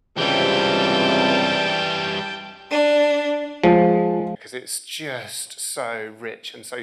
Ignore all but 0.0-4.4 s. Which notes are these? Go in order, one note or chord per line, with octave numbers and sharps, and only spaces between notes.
C#2 G2 C3 E3 G3 G5 A5
D4
F3 G#3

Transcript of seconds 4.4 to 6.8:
because it's just so rich and so